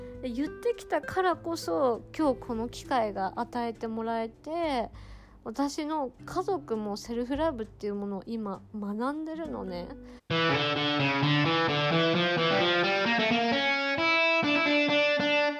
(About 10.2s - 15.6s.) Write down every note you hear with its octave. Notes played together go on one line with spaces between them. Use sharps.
E3
C#3
D3
D3
C#3
D3
E3
D3
E3
F3
E3
G3
F3
G3
A#3
A3
A#3
C#4
E4
D4
E4
D4
D4
D4